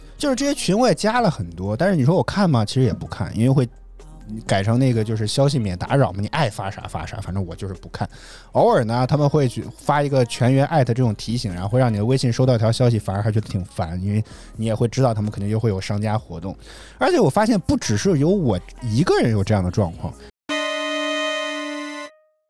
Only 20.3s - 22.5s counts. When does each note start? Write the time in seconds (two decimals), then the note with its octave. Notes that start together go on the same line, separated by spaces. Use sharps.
20.49 D4 D#5 C6 B6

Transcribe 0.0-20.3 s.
就是这些群我也加了很多，但是你说我看吗？其实也不看，因为会改成那个就是消息免打扰嘛，你爱发啥发啥，反正我就是不看。偶尔呢，他们会去发一个全员艾特这种提醒，然后会让你的微信收到一条消息，反而还觉得挺烦，因为你也会知道他们肯定又会有商家活动。而且我发现不只是有我一个人有这样的状况，